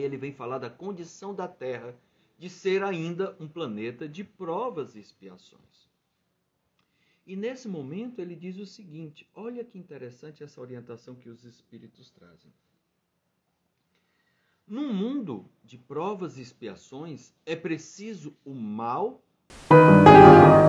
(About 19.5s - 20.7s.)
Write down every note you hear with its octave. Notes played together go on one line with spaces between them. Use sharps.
D#3 B4
G2
G#1 G#4
G4
G#1 F4
G4
D#3 D#4